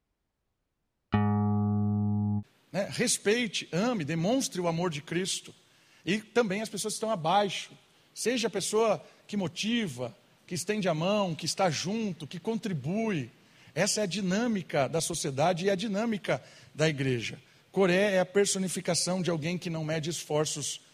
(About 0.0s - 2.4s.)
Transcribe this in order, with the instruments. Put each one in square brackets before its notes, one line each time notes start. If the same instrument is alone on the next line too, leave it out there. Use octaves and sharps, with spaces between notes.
[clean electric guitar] G#2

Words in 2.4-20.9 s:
né? respeite, ame, demonstre o amor de Cristo. E também as pessoas que estão abaixo. Seja a pessoa que motiva, que estende a mão, que está junto, que contribui. Essa é a dinâmica da sociedade e a dinâmica da igreja. Coré é a personificação de alguém que não mede esforços